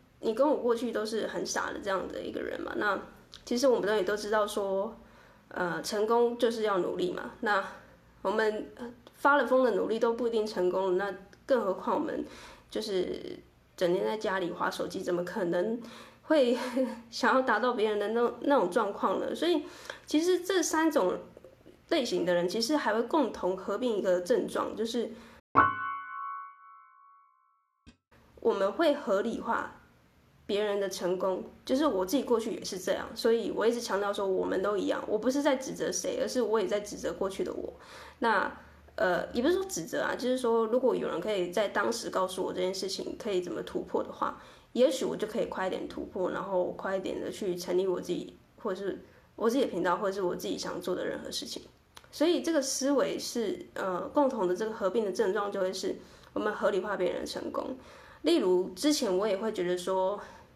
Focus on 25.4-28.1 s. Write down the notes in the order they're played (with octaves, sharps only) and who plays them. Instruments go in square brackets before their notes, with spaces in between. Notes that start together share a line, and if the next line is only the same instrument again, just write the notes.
[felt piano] C6 C#6 E6 F#6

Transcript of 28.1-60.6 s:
我们会合理化别人的成功。就是我自己过去也是这样，所以我一直强调说，我们都一样。我不是在指责谁，而是我也在指责过去的我。那。呃，也不是说指责啊，就是说，如果有人可以在当时告诉我这件事情可以怎么突破的话，也许我就可以快一点突破，然后快一点的去成立我自己，或者是我自己的频道，或者是我自己想做的任何事情。所以这个思维是呃共同的这个合并的症状，就会是我们合理化别人的成功。例如之前我也会觉得说，